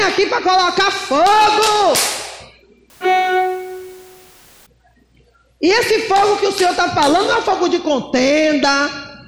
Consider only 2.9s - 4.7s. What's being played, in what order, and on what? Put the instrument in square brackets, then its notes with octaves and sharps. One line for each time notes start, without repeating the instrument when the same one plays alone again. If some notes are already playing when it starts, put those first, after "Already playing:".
[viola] F#4